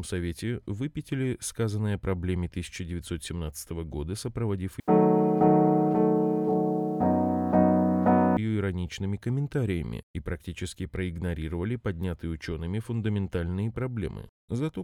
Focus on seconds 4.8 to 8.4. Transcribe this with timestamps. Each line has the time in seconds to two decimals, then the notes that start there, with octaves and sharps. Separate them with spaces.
4.88 D#3 F#3 A3
5.41 D#3 F#3 A3
5.94 D#3 F#3 A3
6.47 D#3 F#3 A3
7.00 F#2 F#3 B3 D#4
7.53 F#2 F#3 B3 D#4
8.06 F#2 F#3 B3 D#4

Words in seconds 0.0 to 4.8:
совете выпятили сказанное о проблеме 1917 года, сопроводив